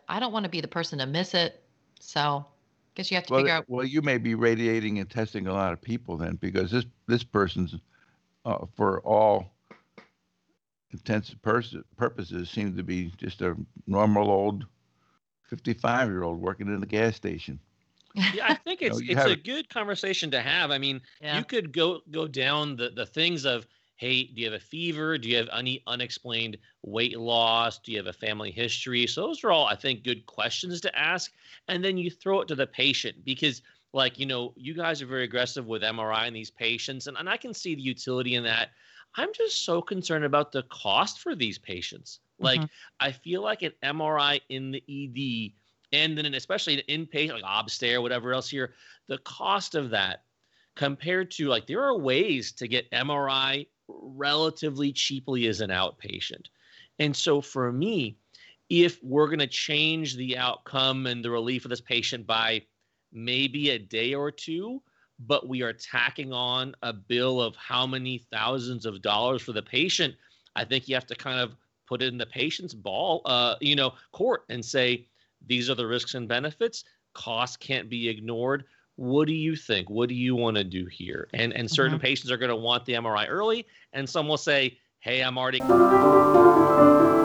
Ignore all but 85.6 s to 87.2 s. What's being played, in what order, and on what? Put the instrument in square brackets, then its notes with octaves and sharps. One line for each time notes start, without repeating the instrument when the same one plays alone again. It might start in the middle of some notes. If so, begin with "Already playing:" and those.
Already playing: [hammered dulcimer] C3 C4
[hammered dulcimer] G3 [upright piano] F4
[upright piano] G4
[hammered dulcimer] D3
[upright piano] G4
[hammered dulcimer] D3 [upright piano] F4
[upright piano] E4
[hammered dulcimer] C4
[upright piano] D4
[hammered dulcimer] E3 [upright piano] E4